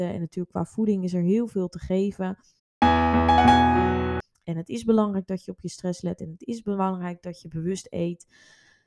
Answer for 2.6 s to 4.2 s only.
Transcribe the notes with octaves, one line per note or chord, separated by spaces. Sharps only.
E2 G#5
E2
G#5
F#5
B2 G#5
F#3